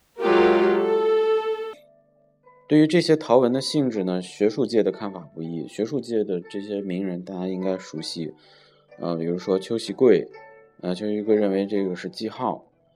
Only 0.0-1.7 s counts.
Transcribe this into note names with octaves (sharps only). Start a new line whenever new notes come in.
F#3 G#3 F4 G4 A#4
A4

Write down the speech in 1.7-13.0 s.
对于这些陶纹的性质呢，学术界的看法不一。学术界的这些名人，大家应该熟悉，呃，比如说邱锡贵，呃，邱锡贵认为这个是记号，